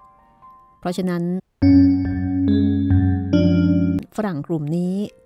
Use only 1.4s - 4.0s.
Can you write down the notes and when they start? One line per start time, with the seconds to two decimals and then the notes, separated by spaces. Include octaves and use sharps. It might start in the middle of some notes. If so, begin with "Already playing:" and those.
1.62 F#2 C#4
2.05 F#2
2.48 G#3
2.90 F#2
3.33 F3 D4